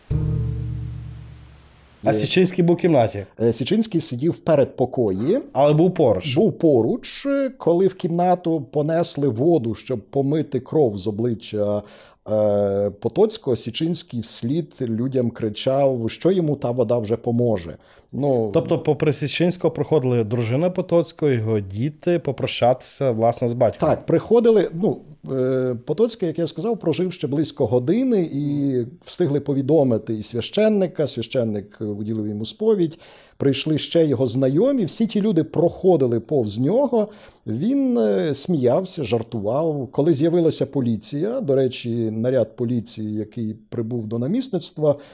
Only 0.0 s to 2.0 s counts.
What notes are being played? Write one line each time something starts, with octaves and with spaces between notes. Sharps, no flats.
C#2 A#2 D3 D#3